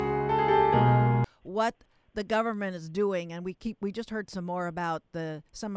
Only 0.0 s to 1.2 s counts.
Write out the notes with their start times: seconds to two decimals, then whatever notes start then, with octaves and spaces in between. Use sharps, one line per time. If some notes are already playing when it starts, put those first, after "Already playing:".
Already playing: C#2 C#3 G#3 F#4 G#4
0.29 A4
0.38 G#4
0.48 G4 A4
0.72 B1 B2 G#3 G#4 A#4